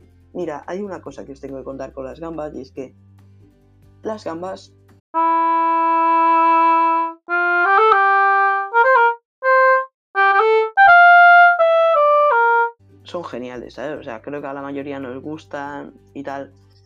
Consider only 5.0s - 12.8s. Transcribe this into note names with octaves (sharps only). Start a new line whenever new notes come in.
E4
F4
G4
A4
G4
A#4
C5
A#4
C5
G4
G4
A4
G5
F5
E5
D5
A#4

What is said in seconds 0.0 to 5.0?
Mira, hay una cosa que os tengo que contar con las gambas y es que las gambas